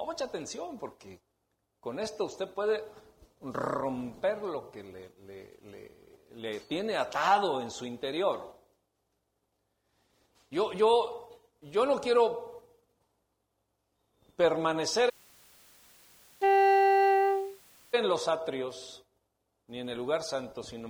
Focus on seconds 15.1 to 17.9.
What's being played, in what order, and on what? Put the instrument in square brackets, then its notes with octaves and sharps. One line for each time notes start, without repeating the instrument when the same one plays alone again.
[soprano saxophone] G4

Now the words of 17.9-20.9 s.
en los atrios ni en el lugar santo, sino